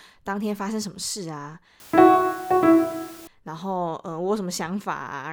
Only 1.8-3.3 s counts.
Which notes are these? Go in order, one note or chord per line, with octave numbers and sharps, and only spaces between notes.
E4
F#4
F#4
E4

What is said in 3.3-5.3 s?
然后，呃，我有什么想法啊？